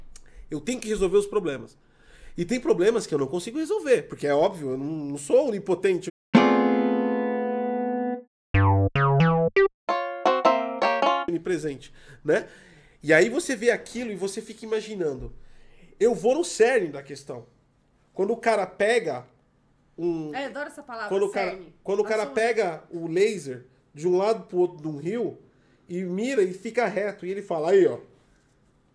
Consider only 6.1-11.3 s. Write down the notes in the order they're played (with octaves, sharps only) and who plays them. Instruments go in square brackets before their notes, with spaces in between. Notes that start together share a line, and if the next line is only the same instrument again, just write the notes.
[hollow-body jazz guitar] A3 B3 C4 F4 G#4 D5
[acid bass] G2
C#3
E3
G4
[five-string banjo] F4 C#5
C4 F#4
A#3 C4 E5
A#3 G4 C#5
C#4 F4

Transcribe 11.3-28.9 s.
onipresente, né? E aí você vê aquilo e você fica imaginando. Eu vou no cerne da questão. Quando o cara pega um, É, eu adoro essa palavra. quando o cara, cerne. quando o cara pega o laser de um lado pro outro de um rio e mira e fica reto, e ele fala, aí, ó.